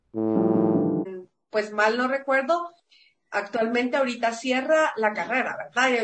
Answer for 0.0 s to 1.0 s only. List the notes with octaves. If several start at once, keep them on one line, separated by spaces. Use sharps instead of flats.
A2
F3 G3
D#3 F3
D3 E3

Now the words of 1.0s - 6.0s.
pues mal no recuerdo, actualmente ahorita cierra la carrera, ¿verdad?